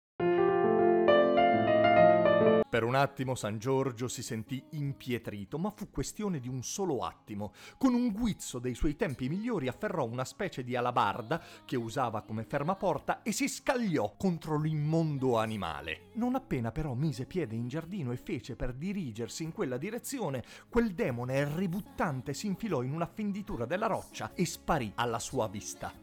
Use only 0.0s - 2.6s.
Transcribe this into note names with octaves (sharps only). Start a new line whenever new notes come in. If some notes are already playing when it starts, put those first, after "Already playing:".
F3 F4
G4
F4
A3
F4
C4 D5
F5
A2
D#5
F5
F3 D#5
D5
A3
D5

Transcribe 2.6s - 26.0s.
Per un attimo San Giorgio si sentì impietrito, ma fu questione di un solo attimo. Con un guizzo dei suoi tempi migliori afferrò una specie di alabarda che usava come fermaporta e si scagliò contro l'immondo animale. Non appena però mise piede in giardino e fece per dirigersi in quella direzione, quel demone ributtante si infilò in una fenditura della roccia e sparì alla sua vista.